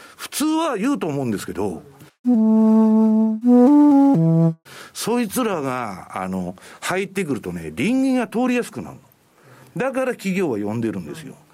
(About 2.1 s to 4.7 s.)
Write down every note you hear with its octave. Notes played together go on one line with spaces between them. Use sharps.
B3
A3
B3
D4
C#4
E3